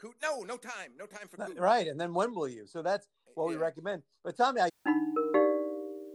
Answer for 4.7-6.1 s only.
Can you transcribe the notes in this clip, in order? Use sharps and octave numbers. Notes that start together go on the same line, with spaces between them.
D4 D#4 F#5 B5
A#4
D#4 G4 D5 F5